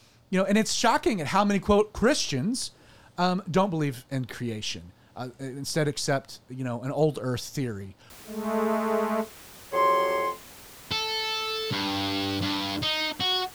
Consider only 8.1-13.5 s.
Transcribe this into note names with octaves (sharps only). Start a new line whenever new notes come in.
G#3 A3
F2 F#3 G4 C#5 C6
A4
G2
G2
D#4
F#4